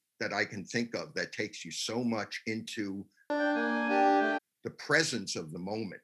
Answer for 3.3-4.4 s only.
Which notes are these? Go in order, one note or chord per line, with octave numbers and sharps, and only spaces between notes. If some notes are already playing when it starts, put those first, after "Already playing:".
Already playing: D4
G5
A#3 G#5
D4 G4
A3 G5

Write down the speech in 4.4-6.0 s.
the presence of the moment.